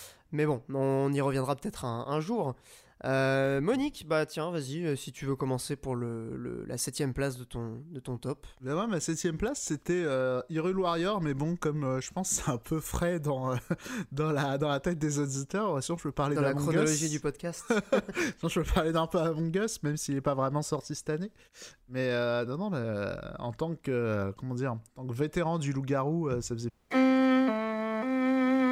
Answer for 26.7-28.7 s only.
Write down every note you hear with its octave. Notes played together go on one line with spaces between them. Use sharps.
C4
A3
C4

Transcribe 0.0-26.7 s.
mais bon, on y reviendra peut-être un, jour. Euh, Monique, bah tiens, vas-y, si tu veux commencer pour le, la septième place de ton, de ton top. Bah ouais, ma septième place, c'était euh, Hyrule Warrior, mais bon, comme je pense c'est un peu frais dans, dans, la, dans la tête des auditeurs, sûr je peux parler Dans la chronologie du podcast. non, je peux parler d'un peu Among Us, même s'il n'est pas vraiment sorti cette année. Mais non, non, en tant que, comment dire, en tant que vétéran du loup-garou, ça faisait